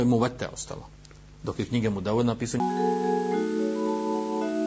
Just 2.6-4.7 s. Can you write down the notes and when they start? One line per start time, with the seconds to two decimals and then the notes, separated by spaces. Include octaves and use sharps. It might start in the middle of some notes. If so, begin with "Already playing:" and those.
Already playing: F#3 B3 F#4 F#5 G#5
2.70 G#4
2.77 A4
3.04 G#4
3.31 A3 D#4 F#4 A4
3.59 C#5
3.75 B5
3.86 A5
4.14 F#5
4.41 A3 D#4 F#4 E5